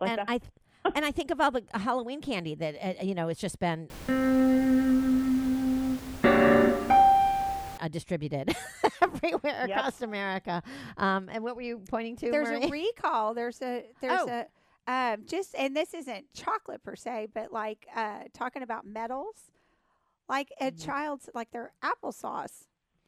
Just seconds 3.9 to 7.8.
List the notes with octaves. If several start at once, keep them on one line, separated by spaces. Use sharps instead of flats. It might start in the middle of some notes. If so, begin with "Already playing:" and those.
C4
A#3 D4 F#4 G4 C#5
G5